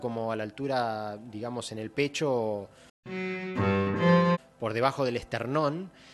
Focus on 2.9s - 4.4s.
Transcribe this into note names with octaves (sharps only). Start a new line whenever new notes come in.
F#3
G2
F3